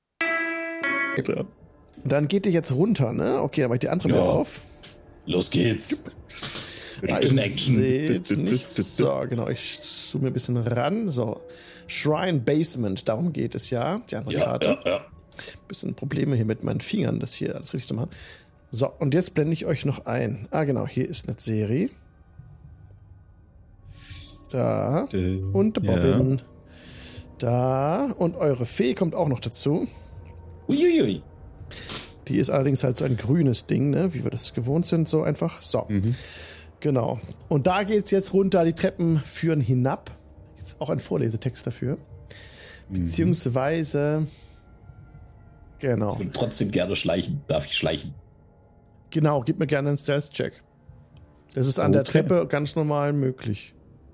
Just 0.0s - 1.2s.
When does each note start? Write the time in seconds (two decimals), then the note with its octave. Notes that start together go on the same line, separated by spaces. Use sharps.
0.21 E4
0.83 C#4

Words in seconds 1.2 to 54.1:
Runter. Dann geht ihr jetzt runter, ne? Okay, dann mach ich die andere ja. Map auf. Los geht's. Action, Action. Seht nichts. So, genau, ich zoome ein bisschen ran. So, Shrine Basement, darum geht es ja. Die andere ja, Karte. Ja, ja. Bisschen Probleme hier mit meinen Fingern, das hier alles richtig zu machen. So, und jetzt blende ich euch noch ein. Ah, genau, hier ist eine Serie. Da. Und Bobbin. Ja. Da. Und eure Fee kommt auch noch dazu. Uiuiui. Die ist allerdings halt so ein grünes Ding, ne? wie wir das gewohnt sind, so einfach. So. Mhm. Genau. Und da geht es jetzt runter. Die Treppen führen hinab. Jetzt auch ein Vorlesetext dafür. Mhm. Beziehungsweise. Genau. Ich würde trotzdem gerne schleichen. Darf ich schleichen? Genau, gib mir gerne einen Stealth-Check. Das ist an okay. der Treppe ganz normal möglich.